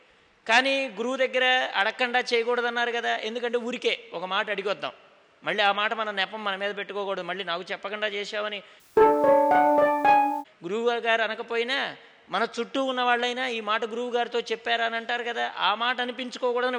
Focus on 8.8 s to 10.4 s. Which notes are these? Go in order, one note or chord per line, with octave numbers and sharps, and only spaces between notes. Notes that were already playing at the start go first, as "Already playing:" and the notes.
D4 F#4 A4
C#5
F#5
D5
G#5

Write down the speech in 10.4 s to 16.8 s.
గురువు గారు అనకపోయినా మన చుట్టూ ఉన్న వాళ్ళైనా ఈ మాట గురువు గారితో చెప్పారా అని అంటారు కదా ఆ మాట అనిపించుకోకూడదని